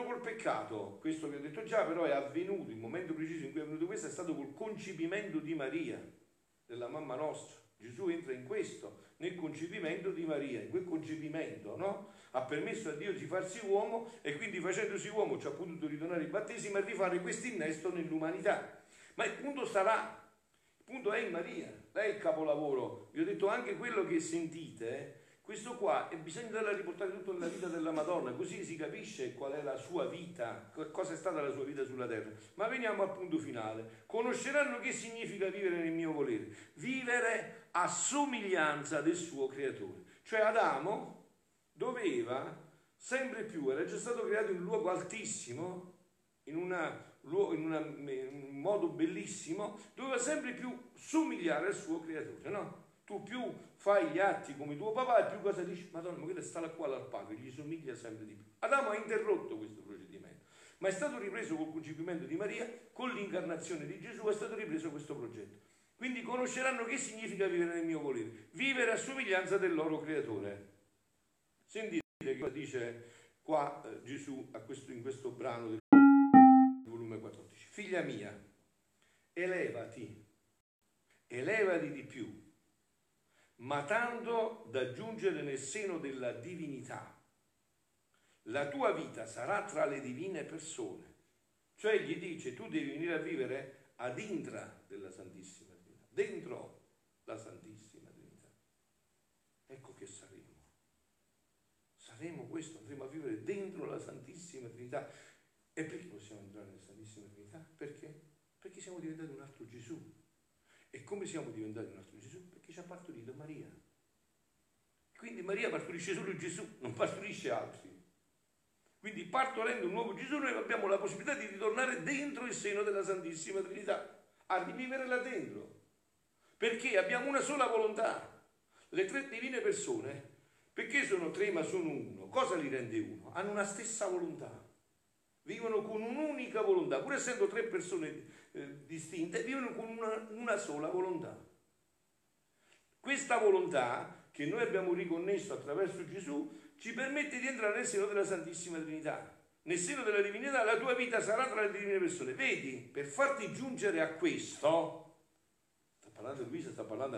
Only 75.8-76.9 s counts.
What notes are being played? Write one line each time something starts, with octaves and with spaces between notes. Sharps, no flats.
C#4
C4